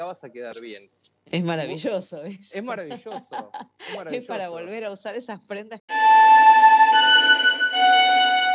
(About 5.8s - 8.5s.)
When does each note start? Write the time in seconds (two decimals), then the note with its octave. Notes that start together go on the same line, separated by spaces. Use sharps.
5.91 A5
6.95 F#6
7.74 F#5